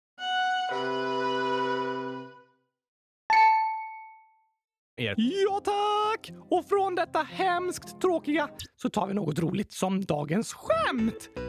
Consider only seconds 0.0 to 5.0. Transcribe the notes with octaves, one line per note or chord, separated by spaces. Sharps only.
F#5
C3 B4
A5 C#7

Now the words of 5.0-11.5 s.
er. Ja, tack! Och från detta hemskt tråkiga så tar vi något roligt som dagens skämt.